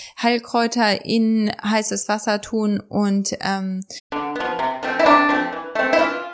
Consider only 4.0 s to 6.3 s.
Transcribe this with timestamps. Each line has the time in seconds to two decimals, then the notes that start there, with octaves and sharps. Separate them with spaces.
4.12 D3
4.35 F3 B3
4.59 C3
4.83 F3 A3 C4
4.99 E4
5.06 C3 D4
5.29 F3 A3 C4
5.53 E3
5.75 A3 C4
5.93 E4
5.99 E3 F4